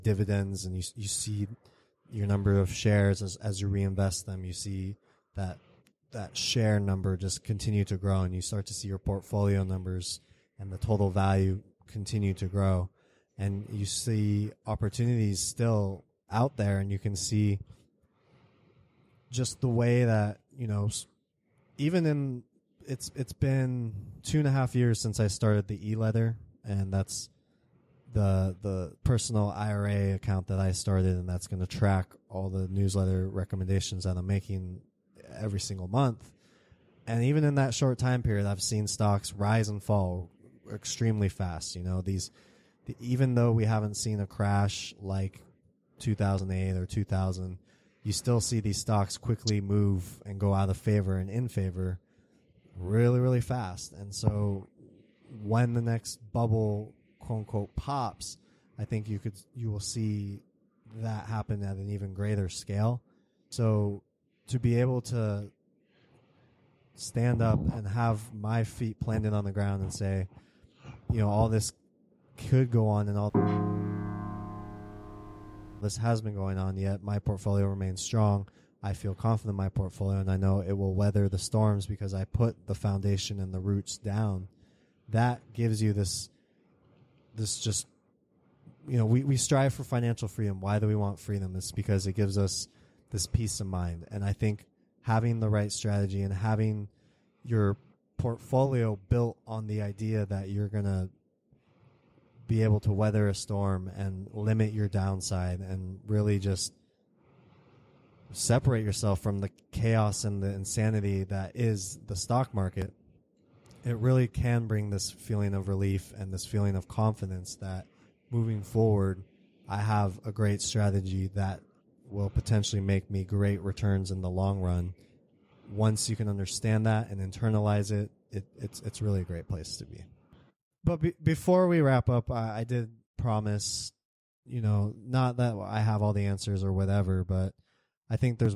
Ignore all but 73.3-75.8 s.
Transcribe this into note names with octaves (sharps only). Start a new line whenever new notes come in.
G#2 F3 G#3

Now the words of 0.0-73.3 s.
dividends and you, you see your number of shares as, as you reinvest them. You see that, that share number just continue to grow and you start to see your portfolio numbers and the total value continue to grow. And you see opportunities still out there and you can see just the way that, you know, even in it's it's been two and a half years since I started the e-letter, and that's the the personal IRA account that I started, and that's going to track all the newsletter recommendations that I'm making every single month. And even in that short time period, I've seen stocks rise and fall extremely fast. You know, these even though we haven't seen a crash like 2008 or 2000, you still see these stocks quickly move and go out of favor and in favor really, really fast. And so when the next bubble, quote unquote, pops, I think you could, you will see that happen at an even greater scale. So to be able to stand up and have my feet planted on the ground and say, you know, all this could go on and all